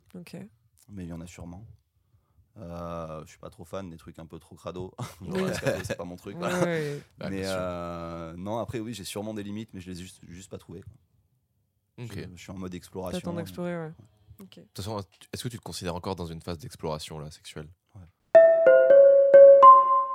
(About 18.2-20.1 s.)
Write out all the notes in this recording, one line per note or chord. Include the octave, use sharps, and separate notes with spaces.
E5
C5
C#5
C#5
C6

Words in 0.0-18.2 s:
Ok. mais il y en a sûrement. Euh, je suis pas trop fan des trucs un peu trop crado. C'est pas mon truc. Ouais, voilà. ouais. Bah, mais euh, non, après, oui, j'ai sûrement des limites, mais je les ai juste, juste pas trouvées. quoi. Ok. Je, je suis en mode exploration. T'attends d'explorer, ouais. Ok. De toute façon, est-ce que tu te considères encore dans une phase d'exploration là, sexuelle?